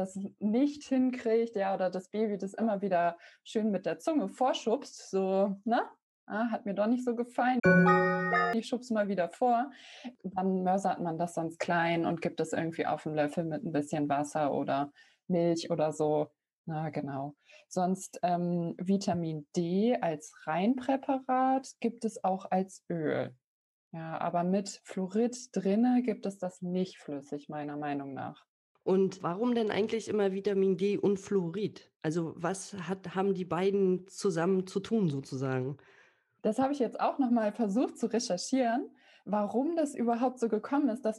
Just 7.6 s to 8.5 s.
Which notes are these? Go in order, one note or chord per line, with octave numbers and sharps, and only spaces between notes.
F3 F#4 C#5 F#6 D7
G#5 D#6 A#6
A#4 F5 D#6 A6